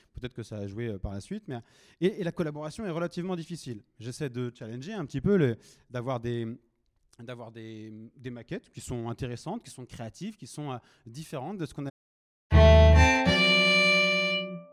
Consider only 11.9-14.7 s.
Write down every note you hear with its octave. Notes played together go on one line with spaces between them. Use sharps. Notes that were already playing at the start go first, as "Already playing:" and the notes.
D#2 G#2 G3 A3
C4 A5
F3 F#3 D5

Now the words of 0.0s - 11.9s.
Peut-être que ça a joué euh, par la suite, mais et, la collaboration est relativement difficile. J'essaie de challenger un petit peu, d'avoir des maquettes qui sont intéressantes, qui sont créatives, qui sont euh, différentes de ce qu'on a